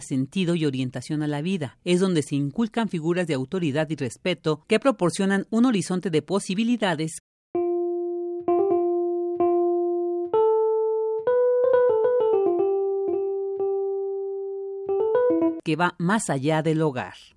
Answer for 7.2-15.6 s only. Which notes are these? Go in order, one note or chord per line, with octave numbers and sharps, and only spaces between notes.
F4
F4
G4
F4
F4
A4
B4
C5
B4
A4
B4
A4
G4
F4
G4
F4
G4
G4
G4
A4
B4
E4
E4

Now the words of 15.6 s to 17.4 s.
que va más allá del hogar.